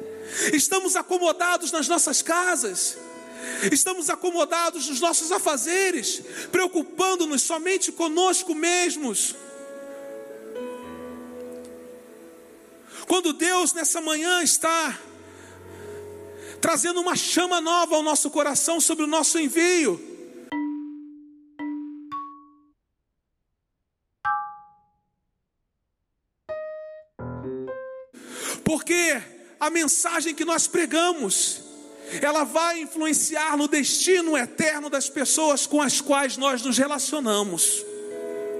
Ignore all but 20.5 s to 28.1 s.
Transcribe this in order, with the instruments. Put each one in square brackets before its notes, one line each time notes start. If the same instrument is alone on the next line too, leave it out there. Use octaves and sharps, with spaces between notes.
[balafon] D4
D4
C#6
[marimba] G#5 D6 E6 G6
[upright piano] D#5
E1
C3
C5